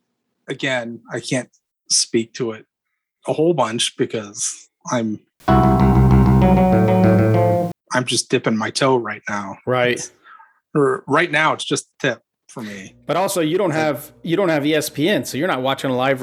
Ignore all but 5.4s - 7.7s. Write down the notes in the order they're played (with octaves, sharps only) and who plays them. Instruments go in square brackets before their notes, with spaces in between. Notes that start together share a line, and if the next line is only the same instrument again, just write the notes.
[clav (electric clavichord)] C2 E4 F#4
C2
C2
C2
C2
C2
F#3
F#3
A2
F#3
A2
A2
F3